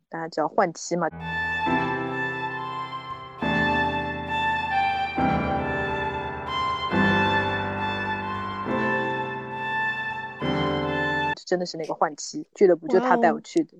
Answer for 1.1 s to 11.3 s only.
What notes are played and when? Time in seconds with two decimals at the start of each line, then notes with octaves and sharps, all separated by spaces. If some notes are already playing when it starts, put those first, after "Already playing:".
Already playing: E1 E2
1.23 A5
1.66 C3 E3 C4 E4
2.10 A5
2.54 C6
3.41 E2 C3 A3 D4 A5
4.29 A5
4.72 G5
5.16 E1 D2 C3 E3 G3 G5
5.60 A5
6.48 C6
6.91 G1 G2 E3 G3 C4 A5
7.79 A5
8.23 C6
8.66 C3 A3 E4 A4 C5 A5
9.54 A5
10.41 E2 D3 G3 C4 C6
10.86 A5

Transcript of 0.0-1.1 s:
大家知道换妻嘛？